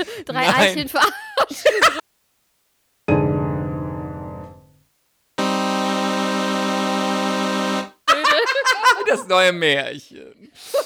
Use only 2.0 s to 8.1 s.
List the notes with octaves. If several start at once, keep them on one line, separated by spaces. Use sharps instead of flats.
F1 G#2 D3 G#4 D#7
G3 C4 D#4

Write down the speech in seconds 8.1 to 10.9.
Das neue Märchen.